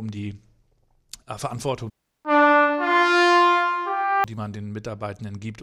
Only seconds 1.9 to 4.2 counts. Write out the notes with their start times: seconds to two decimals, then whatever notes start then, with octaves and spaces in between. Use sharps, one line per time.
2.27 D4
2.80 F4
3.87 G4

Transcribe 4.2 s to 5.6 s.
die man den Mitarbeitenden gibt,